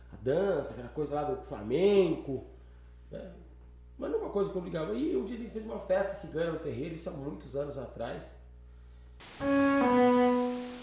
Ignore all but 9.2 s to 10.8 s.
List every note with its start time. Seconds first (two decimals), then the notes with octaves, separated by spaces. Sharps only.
9.43 C#4
9.81 B3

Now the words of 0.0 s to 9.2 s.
a dança, aquela coisa lá do flamenco. Né? Mas não é uma coisa que eu ligava. E um dia a gente fez uma festa cigana no terreiro, isso há muitos anos atrás.